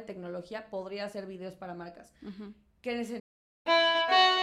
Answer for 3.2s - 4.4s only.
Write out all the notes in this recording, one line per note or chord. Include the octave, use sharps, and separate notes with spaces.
E4
F#4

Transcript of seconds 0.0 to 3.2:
de tecnología, podría hacer videos para marcas. ¿Qué se